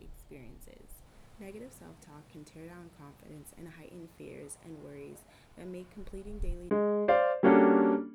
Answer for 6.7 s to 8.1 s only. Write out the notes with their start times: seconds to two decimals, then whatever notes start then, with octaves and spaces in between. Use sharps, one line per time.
6.71 G#3
7.08 C5 D5 F5
7.43 G3 A#3 C#4 D4 F#4 A4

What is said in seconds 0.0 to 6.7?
experiences. Negative self talk can tear down confidence and heighten fears and worries that make completing daily